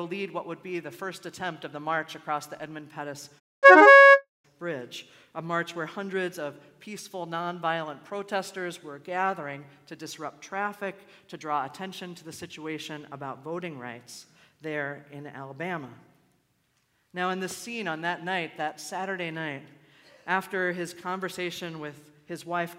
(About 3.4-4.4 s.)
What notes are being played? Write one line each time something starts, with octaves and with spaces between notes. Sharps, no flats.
C#5
F#4
D#4
G#4
C#5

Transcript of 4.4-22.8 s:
Bridge, a march where hundreds of peaceful, nonviolent protesters were gathering to disrupt traffic, to draw attention to the situation about voting rights there in Alabama. Now, in this scene on that night, that Saturday night, after his conversation with his wife,